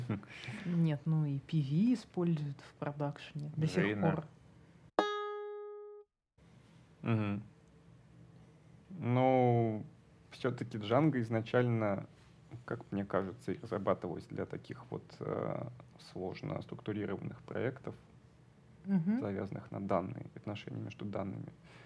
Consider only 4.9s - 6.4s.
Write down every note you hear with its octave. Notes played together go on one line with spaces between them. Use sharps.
G#4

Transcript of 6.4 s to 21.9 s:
Мгм. Ну, все-таки Django изначально, как мне кажется, и разрабатывалась для таких вот э, сложно структурированных проектов, Мгм. завязанных на данные, отношения между данными.